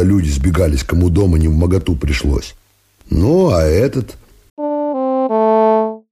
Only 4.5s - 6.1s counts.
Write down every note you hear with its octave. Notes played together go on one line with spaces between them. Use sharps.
D4
C4
A3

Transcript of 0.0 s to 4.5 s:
люди сбегались, кому дома не в моготу пришлось. Ну, а этот